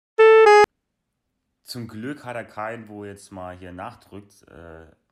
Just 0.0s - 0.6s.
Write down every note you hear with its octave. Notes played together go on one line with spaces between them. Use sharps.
A4
G#4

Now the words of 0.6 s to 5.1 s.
Zum Glück hat er keinen, wo jetzt mal hier nachdrückt, äh,